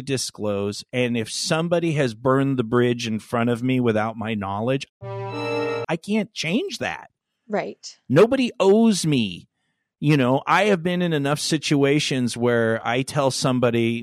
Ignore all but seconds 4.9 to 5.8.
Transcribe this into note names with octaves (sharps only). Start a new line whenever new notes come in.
A#2 G3
C#3 G#3 D4 A#4 E6